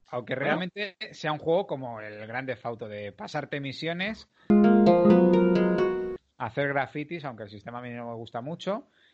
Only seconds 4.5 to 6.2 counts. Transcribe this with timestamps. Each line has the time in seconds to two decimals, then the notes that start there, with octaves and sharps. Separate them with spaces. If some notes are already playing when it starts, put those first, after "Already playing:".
Already playing: G#3 F4
4.64 A#3
4.86 F3
5.05 G#3
5.09 F#3 B3
5.33 A#4
5.55 G#3
5.78 F#4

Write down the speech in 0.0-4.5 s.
Aunque realmente sea un juego como el Grande Fauto de pasarte misiones,